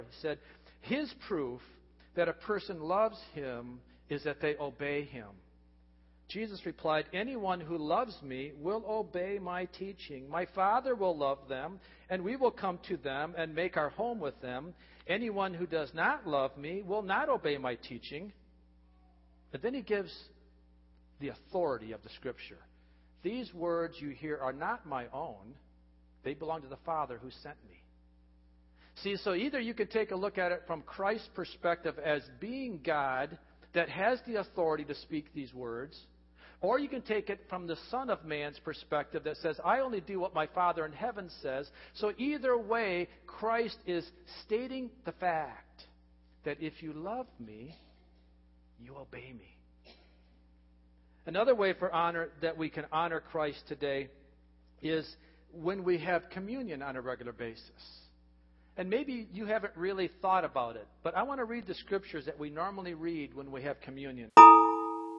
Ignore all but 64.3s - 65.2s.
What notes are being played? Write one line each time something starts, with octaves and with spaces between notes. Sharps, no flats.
E4 A4 G#5 A#5 B5 D#6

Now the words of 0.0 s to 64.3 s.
He said, His proof that a person loves him is that they obey him. Jesus replied, Anyone who loves me will obey my teaching. My Father will love them, and we will come to them and make our home with them. Anyone who does not love me will not obey my teaching. But then he gives the authority of the Scripture. These words you hear are not my own. They belong to the Father who sent me. See, so either you can take a look at it from Christ's perspective as being God that has the authority to speak these words, or you can take it from the Son of Man's perspective that says, I only do what my Father in heaven says. So either way, Christ is stating the fact that if you love me, you obey me. Another way for honor that we can honor Christ today is when we have communion on a regular basis. And maybe you haven't really thought about it, but I want to read the scriptures that we normally read when we have communion.